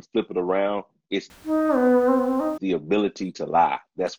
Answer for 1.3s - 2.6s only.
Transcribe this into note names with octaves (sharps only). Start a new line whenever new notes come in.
D#4
B3
C4
B3
C4
D#4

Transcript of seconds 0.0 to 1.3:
flip it around, it's